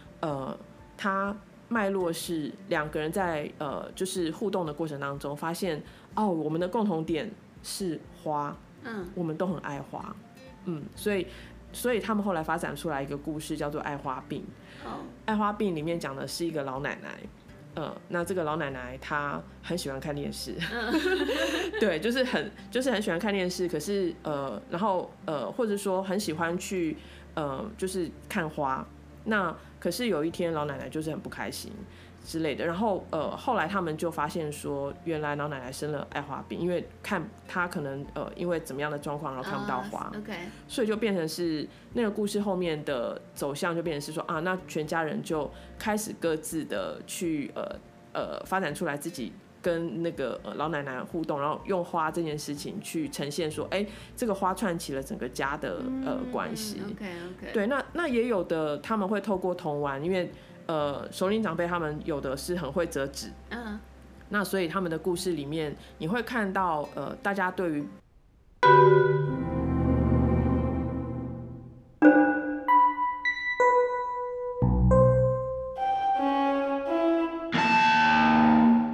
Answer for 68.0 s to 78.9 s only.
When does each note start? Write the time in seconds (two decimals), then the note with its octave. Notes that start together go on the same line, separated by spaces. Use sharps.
68.63 D3 F#4 G4 B4
69.26 F1 D#2 B2 E3 C4
72.02 D4 C5
72.68 B5
73.25 B6
73.60 B4
74.62 B1
74.91 C5
75.77 G5
76.18 C#4
76.88 E4
77.54 D#2 A5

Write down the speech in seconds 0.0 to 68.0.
呃，他脉络是两个人在呃，就是互动的过程当中发现哦，我们的共同点是花，嗯，我们都很爱花，嗯，所以所以他们后来发展出来一个故事叫做《爱花病》，哦，《爱花病》里面讲的是一个老奶奶。呃，那这个老奶奶她很喜欢看电视，嗯、对，就是很就是很喜欢看电视。可是呃，然后呃，或者说很喜欢去呃，就是看花。那可是有一天老奶奶就是很不开心。之类的，然后呃，后来他们就发现说，原来老奶奶生了爱花病，因为看她可能呃，因为怎么样的状况，然后看不到花。所以就变成是那个故事后面的走向就变成是说啊，那全家人就开始各自的去呃 呃发展出来自己跟那个呃老奶奶互动，然后用花这件事情去呈现说，哎，这个花串起了整个家的呃关系，OK OK，对，那那也有的他们会透过童玩，因为。呃，首领长辈他们有的是很会折纸，嗯，那所以他们的故事里面，你会看到呃，大家对于